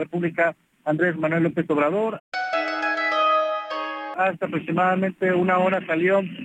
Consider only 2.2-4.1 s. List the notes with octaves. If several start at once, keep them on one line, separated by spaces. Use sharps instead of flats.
F#5
D#4 G#4 E5
F#5
G#5
E5
D#5
D#4 G#4 C#5